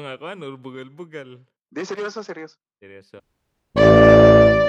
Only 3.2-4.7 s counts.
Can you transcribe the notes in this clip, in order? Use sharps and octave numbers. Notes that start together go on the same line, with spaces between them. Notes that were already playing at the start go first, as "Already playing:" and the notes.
A1 D5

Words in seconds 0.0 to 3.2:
nga ko, ano, bugal-bugal. Di, seryoso, seryoso. Seryoso.